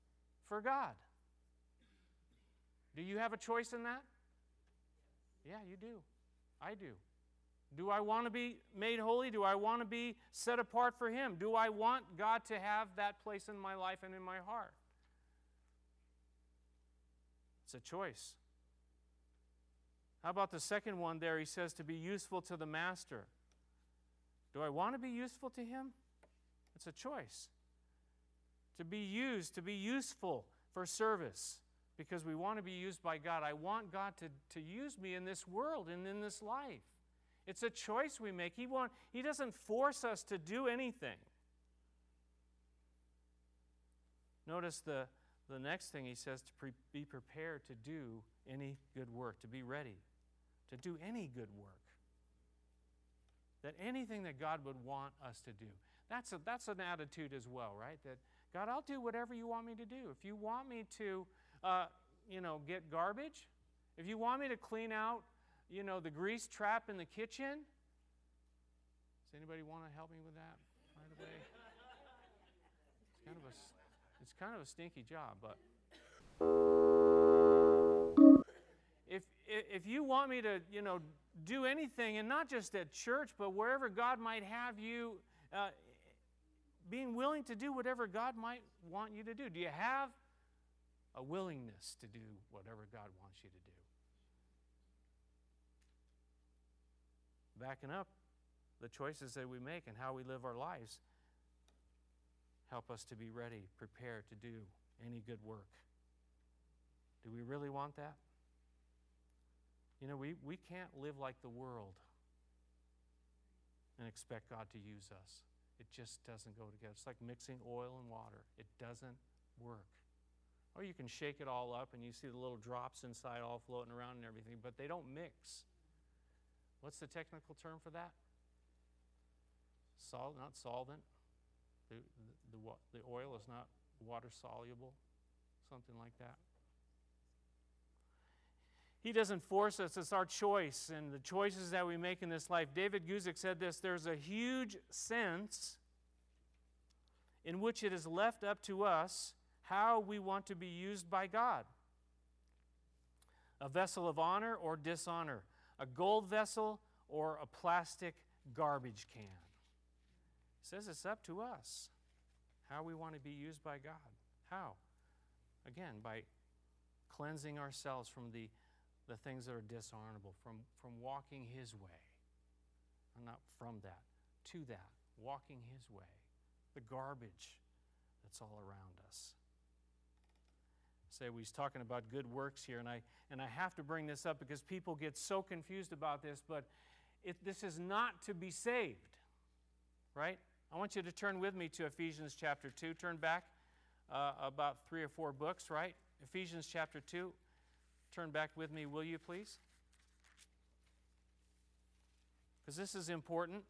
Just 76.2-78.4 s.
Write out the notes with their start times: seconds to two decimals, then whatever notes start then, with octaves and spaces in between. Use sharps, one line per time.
76.40 E2
78.17 C#4 D#4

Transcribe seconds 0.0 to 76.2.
for God. Do you have a choice in that? Yeah, you do. I do. Do I want to be made holy? Do I want to be set apart for Him? Do I want God to have that place in my life and in my heart? It's a choice. How about the second one there? He says to be useful to the master. Do I want to be useful to Him? It's a choice. To be used, to be useful for service, because we want to be used by God. I want God to, to use me in this world and in this life. It's a choice we make. He, want, he doesn't force us to do anything. Notice the, the next thing he says to pre- be prepared to do any good work, to be ready, to do any good work. That anything that God would want us to do. That's, a, that's an attitude as well, right? That God, I'll do whatever you want me to do. If you want me to, uh, you know, get garbage, if you want me to clean out you know, the grease trap in the kitchen. Does anybody want to help me with that right away? It's kind of a, it's kind of a stinky job, but